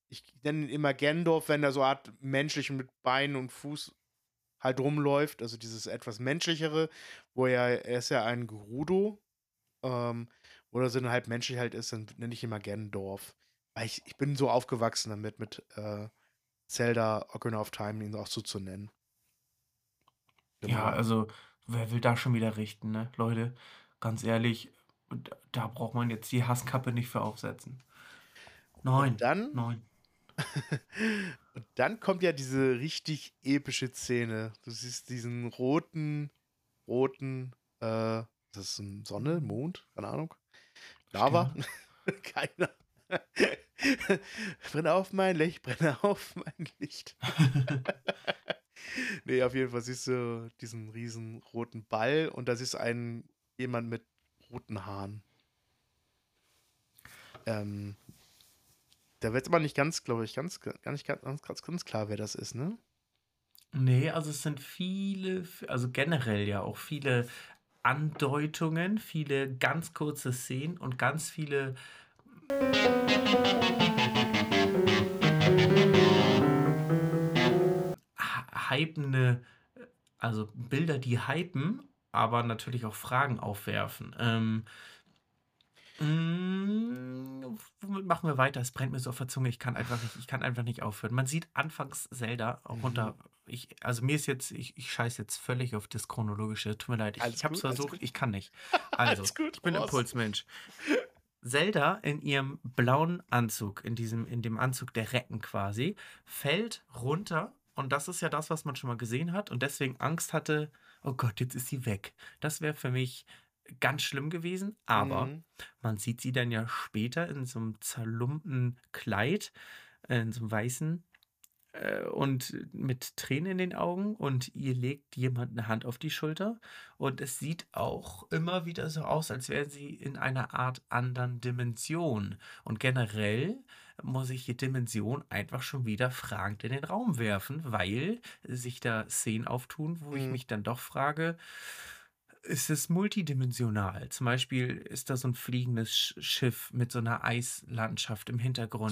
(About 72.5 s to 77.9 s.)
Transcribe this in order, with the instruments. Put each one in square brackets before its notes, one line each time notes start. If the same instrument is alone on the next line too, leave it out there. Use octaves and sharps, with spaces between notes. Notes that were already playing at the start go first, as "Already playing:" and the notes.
Already playing: [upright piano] C#4
C4
[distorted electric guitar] G#3
[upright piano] B3
[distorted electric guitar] G#3 [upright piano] C4
[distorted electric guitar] G#3
[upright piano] B3
[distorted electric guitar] G3
[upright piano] A#3
[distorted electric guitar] F#3
[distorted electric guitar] F3 [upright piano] A3
[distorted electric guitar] B2
[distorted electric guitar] B2 [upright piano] A3
[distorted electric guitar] G#2
[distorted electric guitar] G2 [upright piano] G3
[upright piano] F#3
[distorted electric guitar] G#2
[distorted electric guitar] G#2 [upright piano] D#3
[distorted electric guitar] G#2
[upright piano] F#3
[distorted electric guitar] A2
[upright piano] G3
[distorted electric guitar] G#2
[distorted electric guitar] G#2 [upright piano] F#3
[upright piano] C3
D3
D#3
E3
E3
[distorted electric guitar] B2 [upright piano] F3
[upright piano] F#3
F3
F#3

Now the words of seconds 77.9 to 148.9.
hypende, also Bilder, die hypen, aber natürlich auch Fragen aufwerfen. Ähm, mm, womit machen wir weiter? Es brennt mir so auf der Zunge. Ich kann einfach nicht, ich kann einfach nicht aufhören. Man sieht anfangs Zelda Mhm. runter. Ich, also mir ist jetzt, ich, ich scheiße jetzt völlig auf das Chronologische. Tut mir leid. Ich, ich habe es versucht, ich kann nicht. Also, gut, ich bin. Impulsmensch. Zelda in ihrem blauen Anzug, in diesem, in dem Anzug der Recken quasi, fällt runter. Und das ist ja das, was man schon mal gesehen hat. Und deswegen Angst hatte, oh Gott, jetzt ist sie weg. Das wäre für mich ganz schlimm gewesen. Aber Mhm. man sieht sie dann ja später in so einem zerlumpten Kleid, äh, in so einem weißen äh, und mit Tränen in den Augen und ihr legt jemand eine Hand auf die Schulter und es sieht auch immer wieder so aus, als wäre sie in einer Art anderen Dimension. Und generell muss ich die Dimension einfach schon wieder fragend in den Raum werfen, weil sich da Szenen auftun, wo ich Mhm. mich dann doch frage, ist es multidimensional? Zum Beispiel ist da so ein fliegendes Sch- Schiff mit so einer Eislandschaft im Hintergrund.